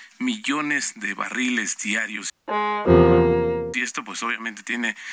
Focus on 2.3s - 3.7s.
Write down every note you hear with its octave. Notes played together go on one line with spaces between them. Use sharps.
G#3
E2 C3 F3 A#3